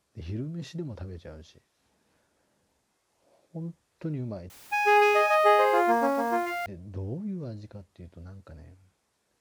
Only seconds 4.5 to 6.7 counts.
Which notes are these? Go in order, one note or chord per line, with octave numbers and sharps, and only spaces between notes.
G#5
G#4
G#5
D#5
D#5
G#4
C5
F4
A#3
C#4
A#3
F4
F5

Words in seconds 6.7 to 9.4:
でどういう味かっていうとなんかね